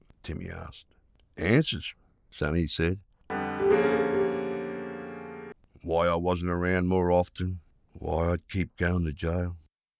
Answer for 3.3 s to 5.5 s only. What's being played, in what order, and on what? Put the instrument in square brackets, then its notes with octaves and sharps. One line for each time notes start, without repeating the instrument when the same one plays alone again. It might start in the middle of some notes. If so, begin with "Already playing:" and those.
Already playing: [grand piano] F2 D3 G3 B3
[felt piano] G4
[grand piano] D3 F3 A#3 C#4 [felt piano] G#4
[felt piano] G#4
G4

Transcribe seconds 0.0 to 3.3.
Timmy asked. Answers, Sonny said.